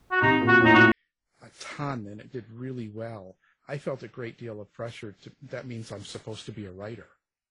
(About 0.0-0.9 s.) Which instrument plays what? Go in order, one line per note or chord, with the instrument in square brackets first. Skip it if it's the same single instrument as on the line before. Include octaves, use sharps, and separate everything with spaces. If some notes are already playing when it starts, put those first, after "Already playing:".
[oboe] F#4
[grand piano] C3 [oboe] D#4
[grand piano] A#2
[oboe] F#4
[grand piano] A2
[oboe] D#4
F#4